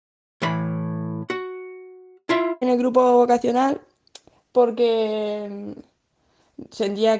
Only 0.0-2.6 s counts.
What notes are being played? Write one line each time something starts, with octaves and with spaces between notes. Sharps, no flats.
A2 E3 B5
F#4
E4 F4 E5